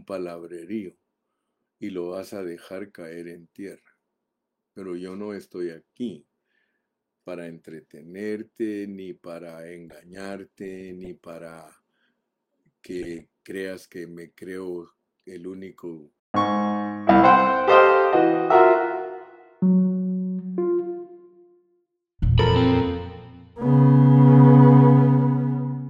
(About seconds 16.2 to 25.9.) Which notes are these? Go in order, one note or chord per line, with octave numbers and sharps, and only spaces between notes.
G#2 C#6
C2 E4
C4 C5 F#5 G5
G4 A4 C5 D#5 F5 G5
E3 F#4 D#5
F4 F#4 A#4 E5
F#3
F4
E2 A#2
F2 A4 A#4 B5
C4
C#3 B3